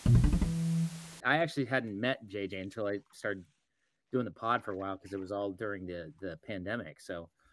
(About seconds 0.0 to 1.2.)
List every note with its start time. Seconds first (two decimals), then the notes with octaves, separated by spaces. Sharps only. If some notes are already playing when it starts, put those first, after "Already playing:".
0.06 A#2
0.15 E3
0.24 D3
0.33 F3
0.41 E3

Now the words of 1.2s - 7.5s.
I actually hadn't met JJ until I started doing the pod for a while because it was all during the the pandemic. So,